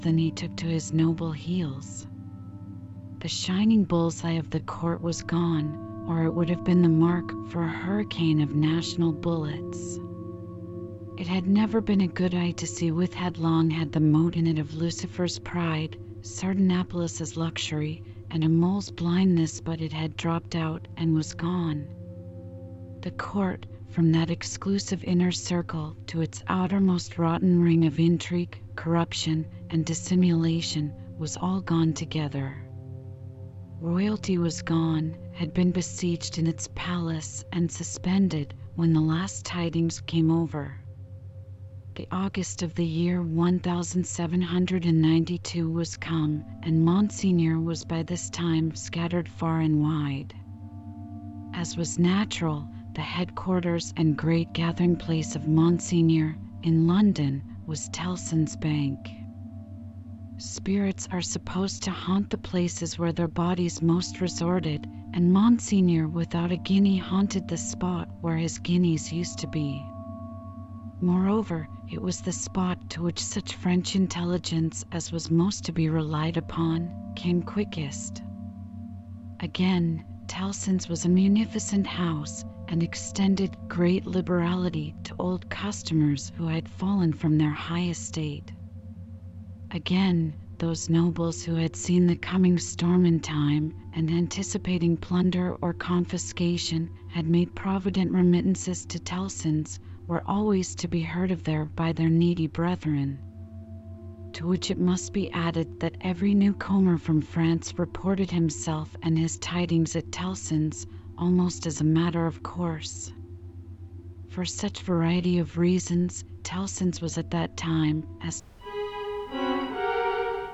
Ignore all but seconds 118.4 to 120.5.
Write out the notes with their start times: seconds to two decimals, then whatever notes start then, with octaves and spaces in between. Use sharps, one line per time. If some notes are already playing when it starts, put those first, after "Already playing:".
118.63 G#4 B5
119.32 C4 C#4 F#4 B5
119.74 G4 G#4 A#4 F#5